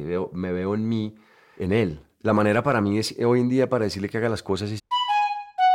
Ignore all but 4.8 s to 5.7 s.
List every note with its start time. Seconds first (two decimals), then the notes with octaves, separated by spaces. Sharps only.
4.91 B5
5.08 G#5
5.58 F#5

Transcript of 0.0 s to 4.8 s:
Veo, me veo en mí en él. La manera para mí es, hoy en día para decirle que haga las cosas es